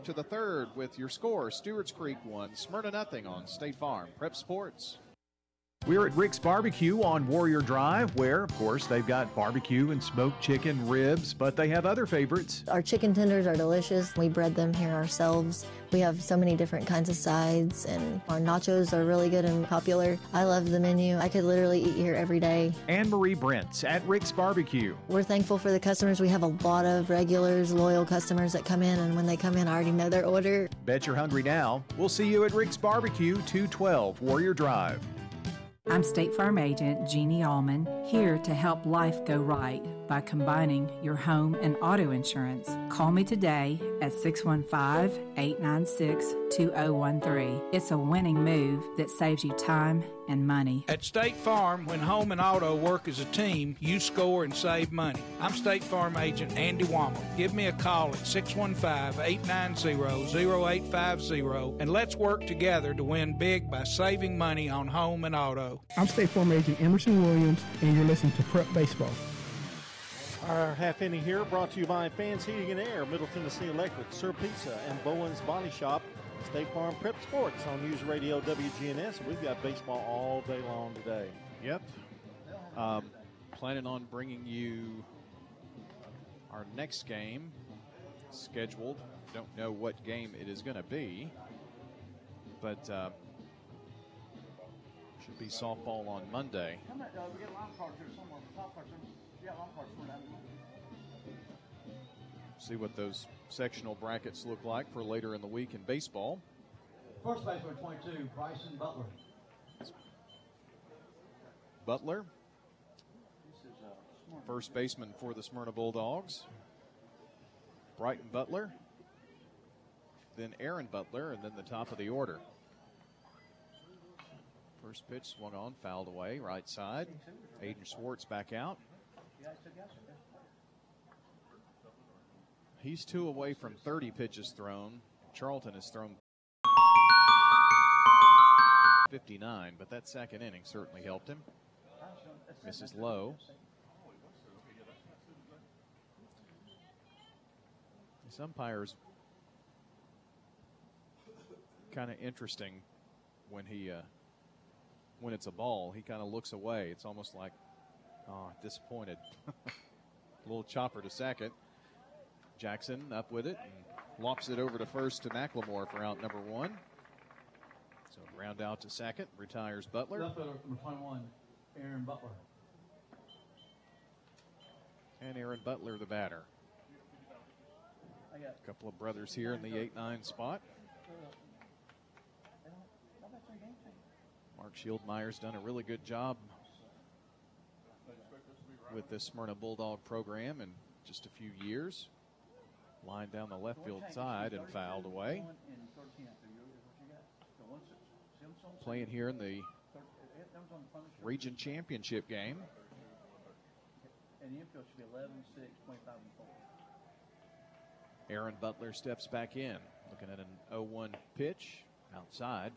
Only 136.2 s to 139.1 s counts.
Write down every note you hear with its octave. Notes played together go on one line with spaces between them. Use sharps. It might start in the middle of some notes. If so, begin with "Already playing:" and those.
C#6
A#5
D7
F#6
D6
D#6
C#7
C6
D6
E6
G6
F#6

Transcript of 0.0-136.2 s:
to the third with your score Stewart's Creek 1, Smyrna nothing on State Farm. Prep Sports. We're at Rick's Barbecue on Warrior Drive, where, of course, they've got barbecue and smoked chicken, ribs, but they have other favorites. Our chicken tenders are delicious. We bread them here ourselves. We have so many different kinds of sides, and our nachos are really good and popular. I love the menu. I could literally eat here every day. Anne Marie Brents at Rick's Barbecue. We're thankful for the customers. We have a lot of regulars, loyal customers that come in, and when they come in, I already know their order. Bet you're hungry now. We'll see you at Rick's Barbecue, 212 Warrior Drive. I'm State Farm Agent Jeannie Allman, here to help life go right by combining your home and auto insurance. Call me today at 615 896 2013. It's a winning move that saves you time and money. At State Farm, when home and auto work as a team, you score and save money. I'm State Farm Agent Andy Womack. Give me a call at 615 890 0850 and let's work together to win big by saving money on home and auto. I'm State Farm Agent Emerson Williams, and you're listening to Prep Baseball. Our half inning here brought to you by Fans Heating and Air, Middle Tennessee Electric, Sir Pizza, and Bowen's Body Shop. State Farm Prep Sports on News Radio WGNS. We've got baseball all day long today. Yep. Um, planning on bringing you our next game scheduled. Don't know what game it is going to be, but uh, should be softball on Monday. See what those sectional brackets look like for later in the week in baseball. First baseman, 22, Bryson Butler. Butler, uh, first baseman for the Smyrna Bulldogs. Brighton Butler, then Aaron Butler, and then the top of the order. First pitch swung on, fouled away, right side. Aiden Schwartz back out. He's two away from 30 pitches thrown. Charlton has thrown